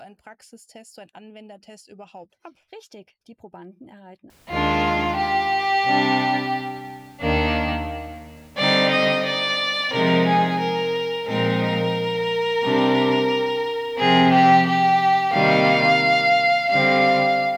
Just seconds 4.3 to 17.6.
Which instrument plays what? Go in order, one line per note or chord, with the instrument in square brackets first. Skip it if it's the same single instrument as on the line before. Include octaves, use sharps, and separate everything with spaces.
[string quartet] D#2 D#3 G#3 D4 F4
G4
C3 G3 D4
D#2 D#3 A#3 D4
D3 G3 C4 D#4 D5
D#5
D5
C3 F3 G#3 D#4 A#4
G#4
A#4
A#2 F3 G#3 C4 D#4 A#4
C3 G3 D4
C3 F3 C4 G#4
G4
G4
C3 D#3 G3 A#3 F5
D3 G3 C4 F5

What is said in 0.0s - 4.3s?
ein Praxistest, so ein Anwendertest überhaupt? Richtig, die Probanden erhalten